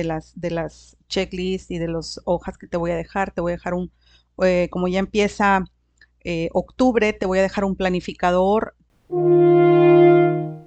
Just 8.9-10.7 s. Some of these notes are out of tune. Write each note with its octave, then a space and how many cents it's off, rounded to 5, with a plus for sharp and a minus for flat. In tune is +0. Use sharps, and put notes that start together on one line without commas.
D#3 +0 F4 +0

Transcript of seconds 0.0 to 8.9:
las de las checklists y de las hojas que te voy a dejar, te voy a dejar un eh, como ya empieza eh, octubre, te voy a dejar un planificador